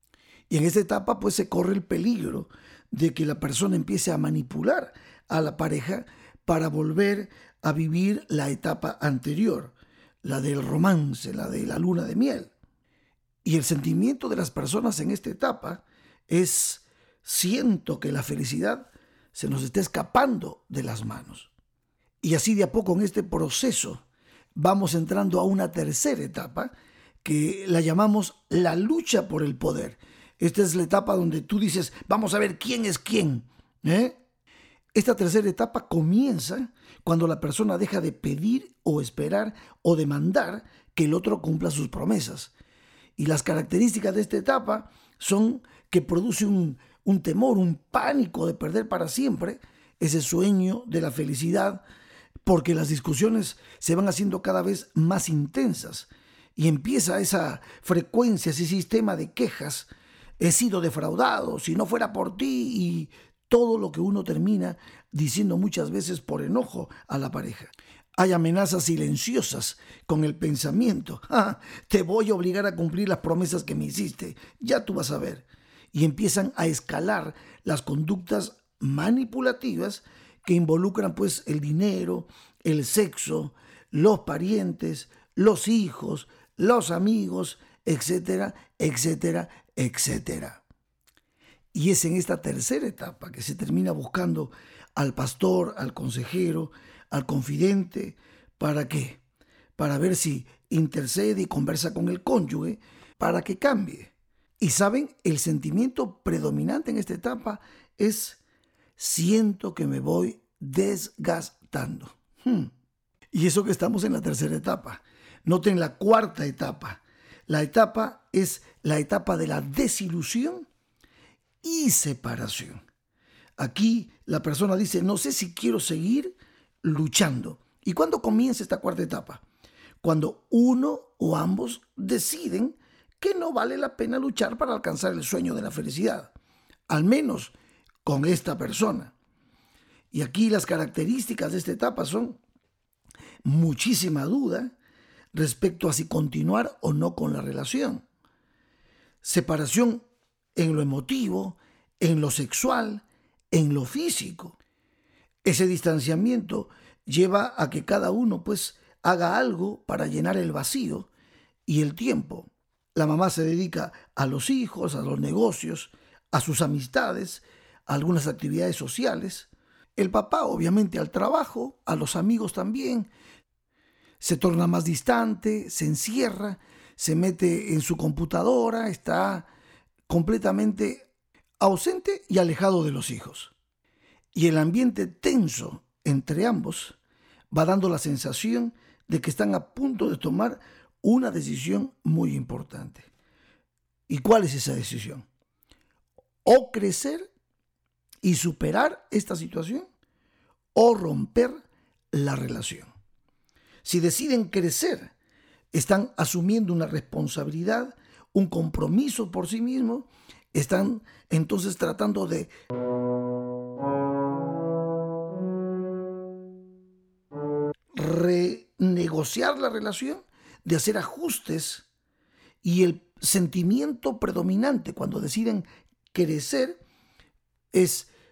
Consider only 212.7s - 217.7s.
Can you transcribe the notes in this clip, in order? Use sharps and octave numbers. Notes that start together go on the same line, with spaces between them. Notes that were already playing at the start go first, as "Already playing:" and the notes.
Already playing: B2
C#3
E3
F#3
D3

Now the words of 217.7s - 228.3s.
renegociar la relación, de hacer ajustes y el sentimiento predominante cuando deciden crecer es